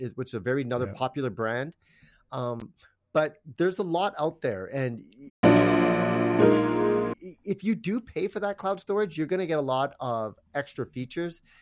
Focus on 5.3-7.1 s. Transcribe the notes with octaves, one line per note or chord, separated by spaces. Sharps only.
A#1 A#2 F#3 D4
A#2 G#3 D#4 A#4